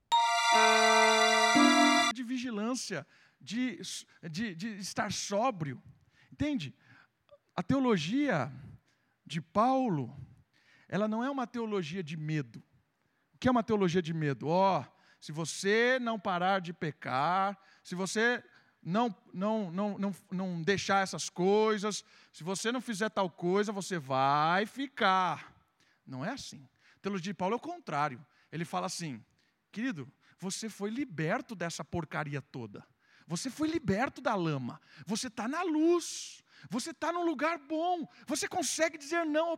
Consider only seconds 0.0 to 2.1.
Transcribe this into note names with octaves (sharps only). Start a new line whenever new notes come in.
F5 A#5 D6 B6
A3
B3 D4 E4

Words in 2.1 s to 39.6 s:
de vigilância, de, de, de estar sóbrio. Entende? A teologia de Paulo, ela não é uma teologia de medo. O que é uma teologia de medo? Ó, oh, se você não parar de pecar, se você não, não, não, não, não deixar essas coisas, se você não fizer tal coisa, você vai ficar. Não é assim. Teologia de Paulo é o contrário. Ele fala assim, querido, você foi liberto dessa porcaria toda. Você foi liberto da lama. Você está na luz. Você está num lugar bom. Você consegue dizer não ao